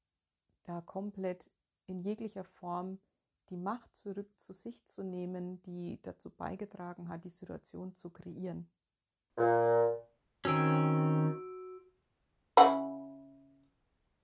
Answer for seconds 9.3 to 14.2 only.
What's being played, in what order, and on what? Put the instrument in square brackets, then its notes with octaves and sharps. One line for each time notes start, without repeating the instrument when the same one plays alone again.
[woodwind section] A#2
[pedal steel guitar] D#3 C4 C#4 [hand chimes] F#4 E6 D7
[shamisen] C#3 E4 F#5